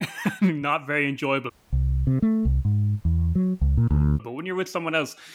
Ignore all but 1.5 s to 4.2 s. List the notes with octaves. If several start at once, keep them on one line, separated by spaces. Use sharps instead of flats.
C2
C3
A3
C2
G#2
E2
F#3
C#2
A#2
D2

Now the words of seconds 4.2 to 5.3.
But when you're with someone else,